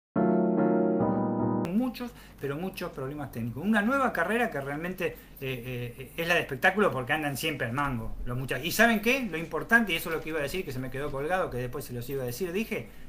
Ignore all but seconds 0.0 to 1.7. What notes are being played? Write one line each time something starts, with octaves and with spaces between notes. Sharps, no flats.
D#3 F#3 A3 C#4 F4
D#3 F#3 A3 C#4 F4
A#2 G3 B3 D#4
A#2 G3 B3 D#4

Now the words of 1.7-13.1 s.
muchos, pero muchos problemas técnicos. Una nueva carrera que realmente eh, es la de espectáculo porque andan siempre al mango los. Y ¿saben qué? Lo importante, y eso es lo que iba a decir, que se me quedó colgado, que después se los iba a decir, dije,